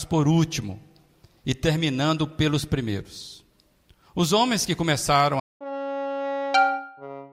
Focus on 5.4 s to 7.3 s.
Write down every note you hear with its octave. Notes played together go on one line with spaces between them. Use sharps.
C#4
G5 F6
C#3